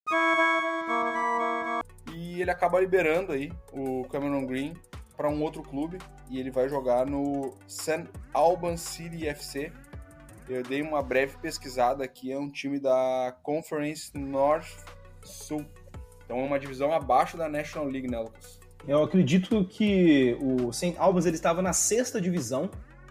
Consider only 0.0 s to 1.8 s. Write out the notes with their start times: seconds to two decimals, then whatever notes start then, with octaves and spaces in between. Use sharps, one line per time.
0.07 D#6
0.11 E4 C#6
0.37 E4
0.63 E4
0.88 A#3 C#6
1.06 C#6
1.14 A#3 B5
1.39 E4 C#6
1.65 A#3 C#6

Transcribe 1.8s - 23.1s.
E ele acaba liberando aí o Cameron Green para um outro clube e ele vai jogar no St. Albans City FC. Eu dei uma breve pesquisada aqui, é um time da Conference North Sul. Então é uma divisão abaixo da National League, né, Lucas? Eu acredito que o St. Albans ele estava na sexta divisão